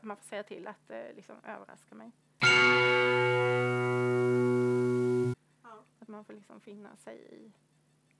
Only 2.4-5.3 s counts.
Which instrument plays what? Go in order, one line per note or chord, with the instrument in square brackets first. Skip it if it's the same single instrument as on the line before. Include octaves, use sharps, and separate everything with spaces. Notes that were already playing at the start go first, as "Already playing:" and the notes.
[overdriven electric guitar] B2 [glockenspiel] F6 C#7 F7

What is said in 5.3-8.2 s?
Ja. Att man får liksom finna sig i